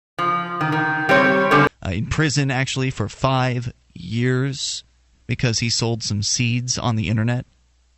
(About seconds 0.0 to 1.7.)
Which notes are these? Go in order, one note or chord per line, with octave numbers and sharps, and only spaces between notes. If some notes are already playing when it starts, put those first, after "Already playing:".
F3
D#3
D#3
G3 C4 C#5
D3 G3 C4 C#4 A#4 C#5